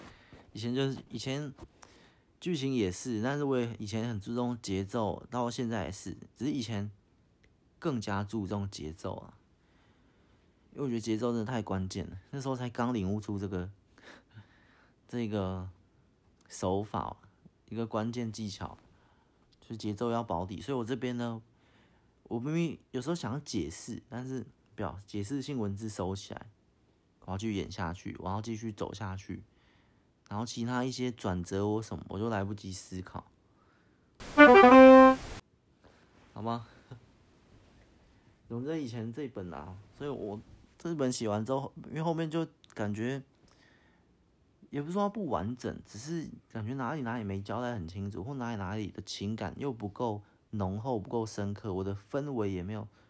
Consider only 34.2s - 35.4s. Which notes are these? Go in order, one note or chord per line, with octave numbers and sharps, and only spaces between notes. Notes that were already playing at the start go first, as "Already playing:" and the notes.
D4
B3
G4
B3
C4